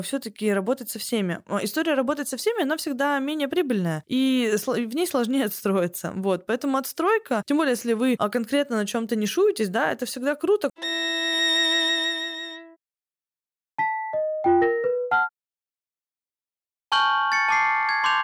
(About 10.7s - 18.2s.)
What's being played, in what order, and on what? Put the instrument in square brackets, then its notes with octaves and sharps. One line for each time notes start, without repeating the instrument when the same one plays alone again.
[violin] E4 A#6
[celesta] A5 B6
D#5
F4 G5
A#4 A#6
B4
F#5 A5 F6
[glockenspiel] G#5 A5 C#6 F6 G6 F#7
A6 C#7
A5 D6 C7
G#6
A5 C6 D6 G6 F7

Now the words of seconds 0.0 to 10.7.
все-таки работать со всеми? История работать со всеми, она всегда менее прибыльная, и в ней сложнее отстроиться. Вот, поэтому отстройка, тем более, если вы конкретно на чем-то нишуетесь, да, это всегда круто,